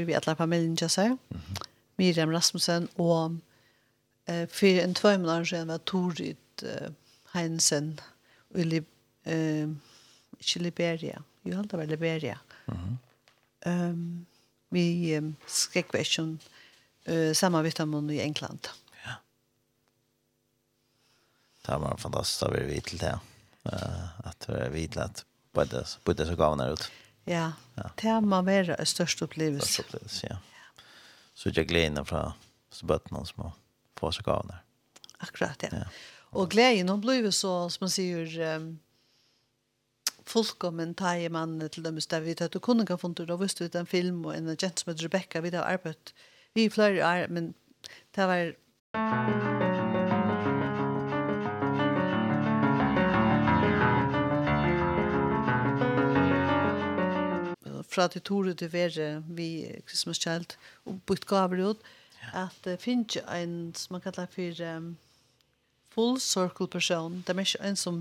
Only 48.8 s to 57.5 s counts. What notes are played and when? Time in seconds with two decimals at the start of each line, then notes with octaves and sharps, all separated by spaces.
48.94 A3
49.11 B2
49.28 G#3
49.45 D4
49.61 F#3
49.79 A2
49.94 F#3
50.11 G#2
50.29 G#3
50.45 C#3
50.61 G#3
50.79 C#3
50.95 G#3
51.12 D4
51.29 G#3
51.46 G#2
51.62 C#3
51.79 D4
51.96 F#3
52.12 A2
52.30 D3
52.46 A3
52.63 C#3
52.80 C#2
52.96 F#3
53.14 A2
53.30 D3
53.47 F2
53.63 G#3
53.81 B2
53.97 C#3
54.14 D4
54.31 D3
54.47 D2
54.64 F3
54.81 F2
54.98 G#3
55.14 C#3
55.31 A3
55.48 B2
55.65 C#3
55.81 B3
55.97 C#3
56.15 F#2
56.31 F#3
56.48 D4
56.64 G#3
56.82 D4
56.98 F#3
57.15 D4
57.31 F3